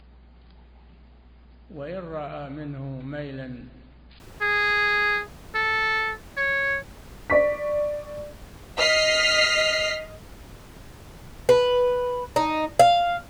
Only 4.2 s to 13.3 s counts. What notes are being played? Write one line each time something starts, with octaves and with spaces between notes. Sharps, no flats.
G#4
A4
C#5
D5 C#6 B6
D#5 F6 B6 C7
B4
D#4
F5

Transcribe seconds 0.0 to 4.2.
وإن رأى منه ميلا